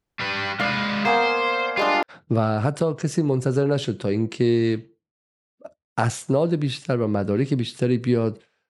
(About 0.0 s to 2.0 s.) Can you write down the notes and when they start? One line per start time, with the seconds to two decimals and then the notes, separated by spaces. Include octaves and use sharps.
0.19 G3 B4
0.60 G#3 B4 D5 F5
1.05 A#3 B3 C5 G#5
1.77 G3 G#3 D4 F4